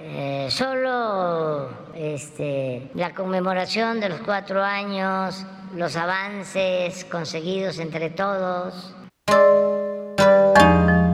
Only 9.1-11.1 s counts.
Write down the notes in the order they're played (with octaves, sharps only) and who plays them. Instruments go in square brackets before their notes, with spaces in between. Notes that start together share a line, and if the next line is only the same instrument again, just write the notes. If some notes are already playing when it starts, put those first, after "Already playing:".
[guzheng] G#3 D5 [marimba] C6 E6
[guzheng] G3 B4 D5
[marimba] E2 F3 C#6 [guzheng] G#3 D#4
[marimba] F3